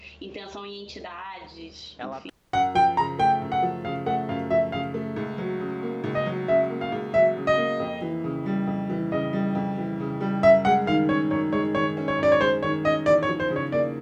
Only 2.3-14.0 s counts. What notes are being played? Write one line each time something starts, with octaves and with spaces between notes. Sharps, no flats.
F#2 F#5
F3 G5
C#3 A#5
A3 G5
F#2
F#5
F3
C#3 F5
A3 F#5
F#2 F5
F3 E5
C#3 F5
A3
C#2
F#3
C#3
A#3
C#2
D#5
F#3
C#3 E5
A#3
F5
C#2
F#3 E5
C#3
D#5
A#3
F2
E3
C#3
G3
F2
E3
C#3 D#5
G3
F2
E3
C#3
G3
F#2 E5
G#3 F#5
D#3 F5
C#4 C#5
F#2 C#5
G#3 C#5
D#3 C#5
C#4
C#5
F#2 D5
C#5
G#3 C5
D#3 C#5
C#4 D#5
E2 D5
C#5
F3
C5
C#3
C#5
A#3 D5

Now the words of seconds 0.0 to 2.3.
intenção em entidades. Ela enfim.